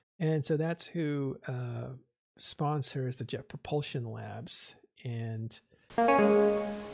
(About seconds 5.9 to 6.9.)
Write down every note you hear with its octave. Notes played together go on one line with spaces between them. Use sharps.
A#3
C#4
G#3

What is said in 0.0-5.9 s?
and so that's who uh, sponsors the Jet Propulsion Labs. And